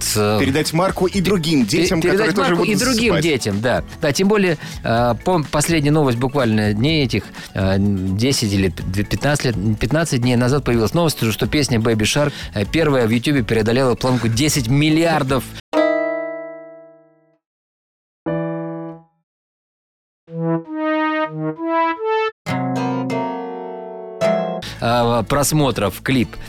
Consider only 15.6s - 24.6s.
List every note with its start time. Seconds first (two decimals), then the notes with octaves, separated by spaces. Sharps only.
15.73 D#3 E4
18.26 E3 D5
20.30 E3
20.67 D#4
21.27 D#3
21.58 E4
21.98 A4
22.46 C3 F#3 G#3
22.76 F3 A#3 B3
23.10 F#3 A3 A#3
24.21 F3 F#3 G#3 A#3 C5 E5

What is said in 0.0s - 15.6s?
Э, Передать Марку и другим детям, Передать которые Марку тоже и другим засыпать. детям, да. Да, тем более, э, последняя новость буквально дней этих, э, 10 или 15 лет, 15 дней назад появилась новость, что песня Baby Shark э, первая в YouTube преодолела планку 10 миллиардов